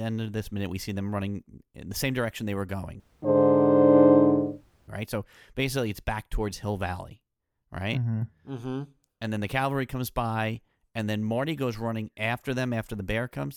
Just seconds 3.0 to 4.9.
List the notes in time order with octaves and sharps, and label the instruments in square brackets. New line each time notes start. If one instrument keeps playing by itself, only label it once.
[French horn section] G#2 D3 D4 D#4 C5